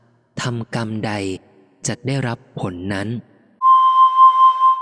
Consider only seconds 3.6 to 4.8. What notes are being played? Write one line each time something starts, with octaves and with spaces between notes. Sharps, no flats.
C6